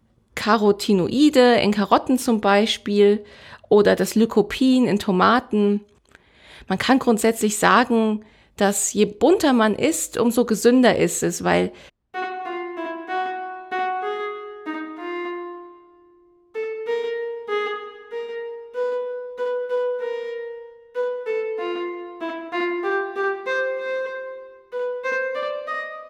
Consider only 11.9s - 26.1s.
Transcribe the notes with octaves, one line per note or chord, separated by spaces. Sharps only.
F#4
F4
E4
F#4
F#4
G#4
D#4
F4
A4
A#4
G#4
A#4
B4
B4
B4
A#4
B4
A4
F4
E4
F4
G4
G4
C5
C5
B4
C5
D5
D#5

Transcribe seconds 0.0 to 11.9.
Carotinoide in Karotten zum Beispiel oder das Lycopin in Tomaten. Man kann grundsätzlich sagen, dass je bunter man isst, umso gesünder ist es, weil